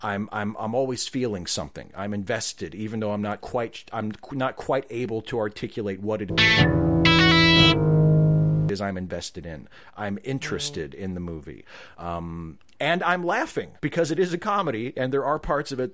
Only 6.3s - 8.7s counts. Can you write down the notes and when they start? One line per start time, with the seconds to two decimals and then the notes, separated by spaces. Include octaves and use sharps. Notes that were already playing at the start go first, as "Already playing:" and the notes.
Already playing: A1 G#2 E3
6.38 A3
6.56 E1 E2 C#3 E3
7.06 E4
7.19 F#4
7.31 E4
7.55 G#1 G#2 D#3